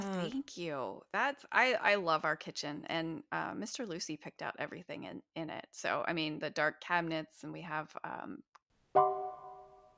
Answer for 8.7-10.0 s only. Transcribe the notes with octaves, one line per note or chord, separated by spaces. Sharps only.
G4 D#5 F#5 B5 C6 D6